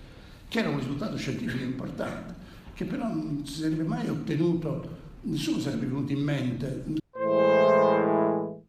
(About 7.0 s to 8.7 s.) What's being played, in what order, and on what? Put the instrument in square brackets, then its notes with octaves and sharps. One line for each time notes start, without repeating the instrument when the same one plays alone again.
[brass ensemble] A2 E3 G#3 C5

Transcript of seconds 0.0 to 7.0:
che era un risultato scientifico importante, che però non si sarebbe mai ottenuto nessuno sarebbe venuto in mente,